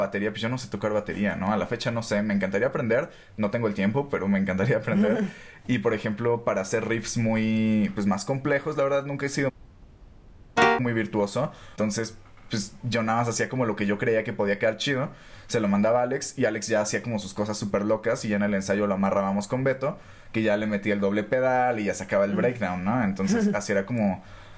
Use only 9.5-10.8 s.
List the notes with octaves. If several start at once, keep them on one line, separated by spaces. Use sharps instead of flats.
A#3 F#4 G4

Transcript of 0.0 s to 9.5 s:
la batería, pues yo no sé tocar batería, ¿no? A la fecha no sé, me encantaría aprender, no tengo el tiempo, pero me encantaría aprender. y por ejemplo, para hacer riffs muy, pues más complejos, la verdad nunca he sido